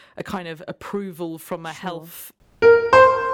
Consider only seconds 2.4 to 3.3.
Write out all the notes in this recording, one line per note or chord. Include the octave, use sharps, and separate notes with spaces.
A#4
C5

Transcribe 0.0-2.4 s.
a kind of approval from a health.